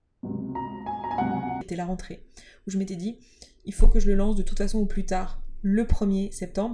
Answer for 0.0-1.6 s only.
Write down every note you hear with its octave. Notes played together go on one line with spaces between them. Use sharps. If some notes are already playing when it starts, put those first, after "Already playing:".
C#2 C3 F#3
A#5
G#5
A#5
G#5
C#2 C3 F#3 F#5